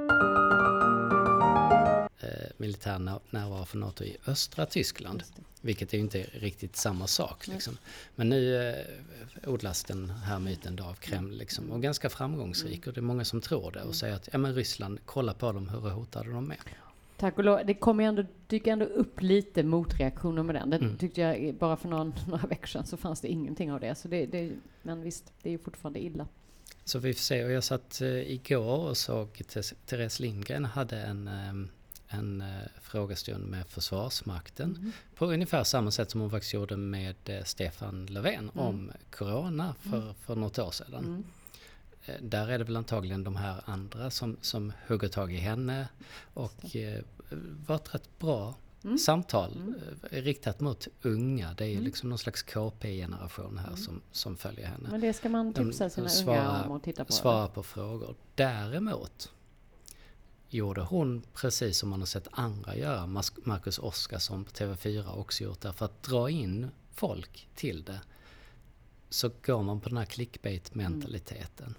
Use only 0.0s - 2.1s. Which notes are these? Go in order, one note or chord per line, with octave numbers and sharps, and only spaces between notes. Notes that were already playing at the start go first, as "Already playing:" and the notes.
Already playing: D4
F6
G3 D#6
D#6
G3 F6
D6
D#6
A#2 D#6
G3 D6
D6
D#2 A#5
G#5
G#3 F5
D#5